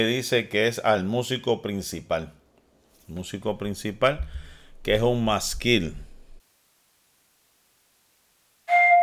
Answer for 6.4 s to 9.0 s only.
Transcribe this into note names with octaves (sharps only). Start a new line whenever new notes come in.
F5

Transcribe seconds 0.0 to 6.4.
dice que es al músico principal músico principal, que es un masquil